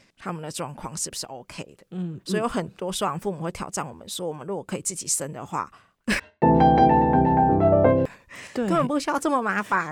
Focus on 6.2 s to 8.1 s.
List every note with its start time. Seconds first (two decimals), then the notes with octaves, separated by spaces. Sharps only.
6.42 D2 C3 E3 A5
6.60 G5
6.78 D2 C3 E3 G5
6.89 A5
7.01 A5
7.13 C2 C3 E3 G5
7.25 A5
7.37 G5
7.49 G2 E3
7.60 E5
7.72 D5
7.84 C3 E3 C5